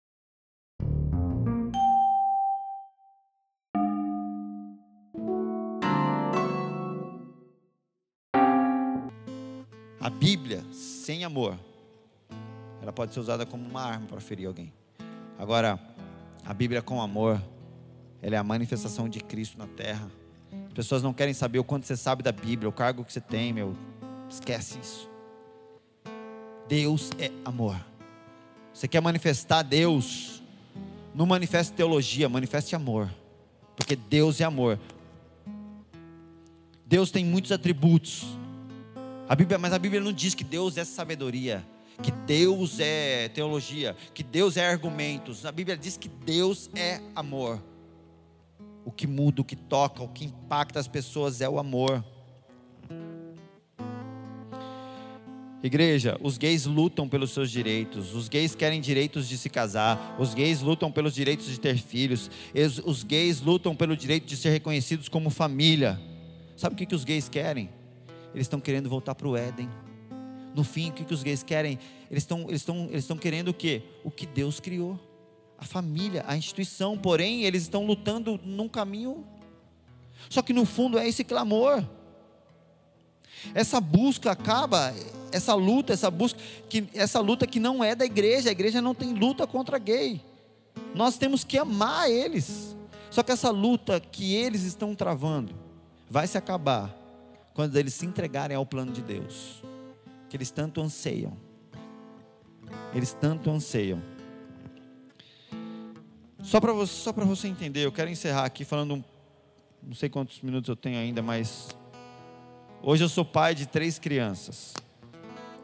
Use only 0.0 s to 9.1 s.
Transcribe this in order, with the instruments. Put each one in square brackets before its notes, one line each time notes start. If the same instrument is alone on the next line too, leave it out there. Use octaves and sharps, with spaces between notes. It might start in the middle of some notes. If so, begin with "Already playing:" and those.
[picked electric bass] D1
F2
A#1
A#3
[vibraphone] G5
[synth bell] G#3
[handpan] A3 E4
F#4
[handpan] D3 F3 G3 [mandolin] A#3 C4 D4
[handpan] F3 B3 F#4 [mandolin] E5 C#6
[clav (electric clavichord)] C4 C#4 G4 F5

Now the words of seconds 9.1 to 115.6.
A Bíblia, sem amor, ela pode ser usada como uma arma para ferir alguém. Agora, a Bíblia com amor, ela é a manifestação de Cristo na terra. As pessoas não querem saber o quanto você sabe da Bíblia, o cargo que você tem, meu. Esquece isso. Deus é amor. Você quer manifestar Deus? Não manifeste teologia, manifeste amor. Porque Deus é amor. Deus tem muitos atributos. A Bíblia, mas a Bíblia não diz que Deus é sabedoria, que Deus é teologia, que Deus é argumentos. A Bíblia diz que Deus é amor. O que muda, o que toca, o que impacta as pessoas é o amor. Igreja, os gays lutam pelos seus direitos, os gays querem direitos de se casar, os gays lutam pelos direitos de ter filhos, os gays lutam pelo direito de ser reconhecidos como família. Sabe o que, que os gays querem? Eles estão querendo voltar para o Éden. No fim, o que, que os gays querem? Eles estão eles eles querendo o que? O que Deus criou. A família, a instituição. Porém, eles estão lutando num caminho. Só que no fundo é esse clamor. Essa busca acaba, essa luta, essa busca, que, essa luta que não é da igreja, a igreja não tem luta contra gay. Nós temos que amar eles. Só que essa luta que eles estão travando vai se acabar quando eles se entregarem ao plano de Deus, que eles tanto anseiam. Eles tanto anseiam. Só para você, você entender, eu quero encerrar aqui falando um, não sei quantos minutos eu tenho ainda, mas hoje eu sou pai de três crianças.